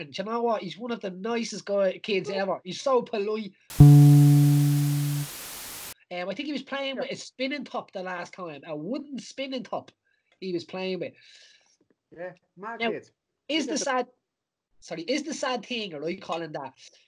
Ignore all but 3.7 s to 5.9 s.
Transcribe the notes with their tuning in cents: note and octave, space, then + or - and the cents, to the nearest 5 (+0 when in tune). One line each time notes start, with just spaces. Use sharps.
D3 -25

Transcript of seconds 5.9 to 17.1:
Um, I think he was playing with a spinning top the last time, a wooden spinning top. he was playing with. Yeah, mad Now- kids. Is the sad, sorry, is the sad thing, or are you calling that